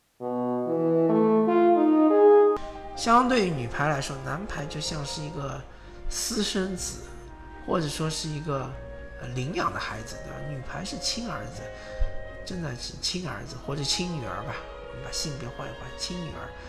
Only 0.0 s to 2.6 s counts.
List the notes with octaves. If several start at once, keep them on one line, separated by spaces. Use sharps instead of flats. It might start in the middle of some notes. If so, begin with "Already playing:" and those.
B2
E3
A3
F4
D#4
G#4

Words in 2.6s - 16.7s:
相对于女排来说，男排就像是一个私生子，或者说是一个呃领养的孩子，对吧？女排是亲儿子，真的是亲儿子或者亲女儿吧。我们把性别换一换，亲女儿，